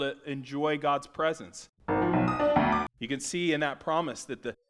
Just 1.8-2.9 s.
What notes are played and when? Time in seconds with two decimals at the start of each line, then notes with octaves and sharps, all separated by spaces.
1.88 G#1
2.02 F3
2.13 B1
2.28 D#6
2.40 D4
2.56 D2
2.72 D6